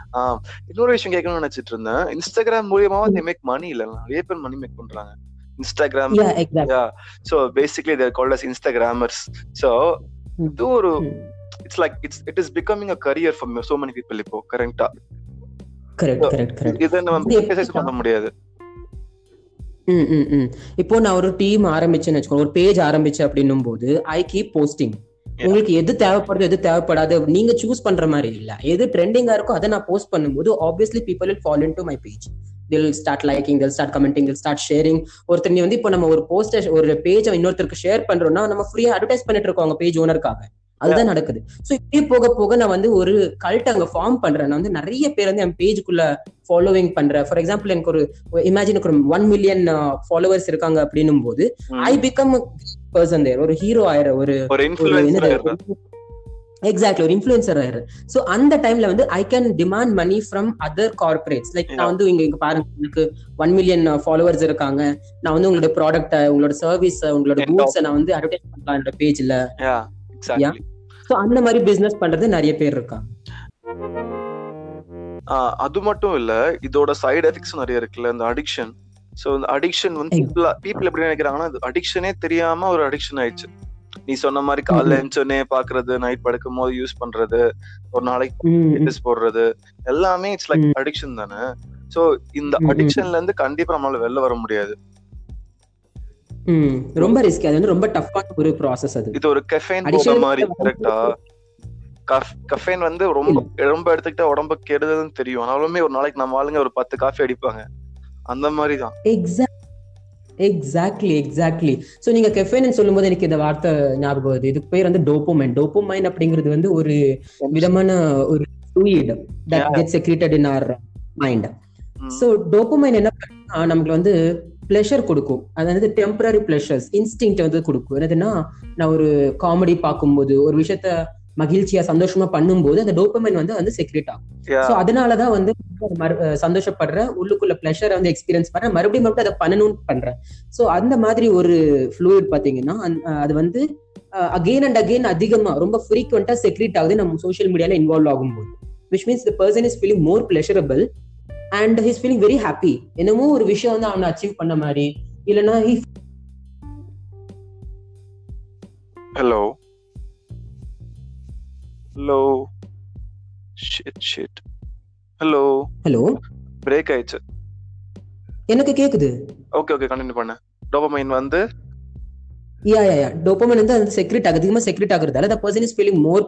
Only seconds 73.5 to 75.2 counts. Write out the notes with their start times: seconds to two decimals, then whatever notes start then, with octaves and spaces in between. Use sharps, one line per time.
73.66 F2 F4 A#4
73.80 G#4 C5
73.95 A#3 A#4 D#5
74.10 G#4 C5
74.25 D#3
74.54 F2
74.83 F2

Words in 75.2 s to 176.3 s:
அது மட்டும் இல்ல இதோட சைடு எஃபெக்ட்ஸ் நிறைய இருக்குல்ல இந்த அடிக்ஷன் சோ இந்த அடிக்ஷன் வந்து பீப்புள் எப்படி நினைக்கிறாங்கன்னா அடிக்ஷனே தெரியாம ஒரு அடிக்ஷன் ஆயிடுச்சு. நீ சொன்ன மாதிரி காலைல. எழுந்தோடனே பாக்குறது நைட் படுக்கும் போது யூஸ் பண்றது ஒரு நாளைக்கு போடுறது எல்லாமே இட்ஸ் லைக். அடிக்ஷன் தானே. சோ இந்த. அடிக்ஷன்ல இருந்து கண்டிப்பா நம்மளால வெளில வர முடியாது. ரொம்ப ரிஸ்க் அது வந்து ரொம்ப டஃப்பான ஒரு ப்ராசஸ் அது. இது ஒரு கெஃபைன் மாதிரி கரெக்டா கஃபைன் வந்து ரொம்ப ரொம்ப எடுத்துக்கிட்டா உடம்பு கெடுதல்னு தெரியும். ஆனாலுமே ஒரு நாளைக்கு நம்ம ஆளுங்க ஒரு பத்து காஃபி அடிப்பாங்க. அந்த மாதிரி தான் எக்ஸாக்ட் எக்ஸாக்ட்லி எக்ஸாக்ட்லி சோ நீங்க கெஃபைன் சொல்லும்போது எனக்கு இந்த வார்த்தை ஞாபகம் வருது. இதுக்கு பேர் வந்து டோப்போமைன் டோப்போமைன் அப்படிங்கிறது வந்து ஒரு விதமான ஒரு fluid that Yeah. gets secreted in our mind. ம். சோ டோப்போமைன் என்ன பண்ணுன்னா நமக்கு வந்து ப்ளஷர் கொடுக்கும். அதாவது டெம்பரரி ப்ளஷர்ஸ் இன்ஸ்டிங் வந்து கொடுக்கும். என்னதுன்னா நான் ஒரு காமெடி பார்க்கும்போது ஒரு விஷயத்த மகிழ்ச்சியா சந்தோஷமா பண்ணும்போது அந்த டோப்பமைன் வந்து வந்து செக்ரேட் ஆகும். சோ அதனாலதான் வந்து சந்தோஷப்படுறேன் உள்ளுக்குள்ள பிளஷரை வந்து எக்ஸ்பீரியன்ஸ் பண்றேன். மறுபடியும் மறுபடியும் அதை பண்ணணும்னு பண்றேன். சோ அந்த மாதிரி ஒரு ஃப்ளூயிட் பாத்தீங்கன்னா அது வந்து அகெயின் அண்ட் அகெயின் அதிகமா ரொம்ப ஃப்ரீக்வெண்டா செக்ரேட் ஆகுது நம்ம சோஷியல் மீடியால இன்வால்வ் ஆகும்போது. Which means the person is feeling more pleasurable and his feeling very happy என்னமோ ஒரு விஷயம் வந்து அவனை அச்சீவ் பண்ண மாதிரி. இல்லைன்னா hello hello shit shit hello hello break ஆயிடுச்சு. எனக்கு கேக்குது. ஓகே ஓகே கண்டினியூ பண்ண. டோபமைன் வந்து யா யா யா டோபமைன் வந்து அந்த செக்ரெட் அதிகமா செக்ரெட் ஆகுறதால the person is feeling more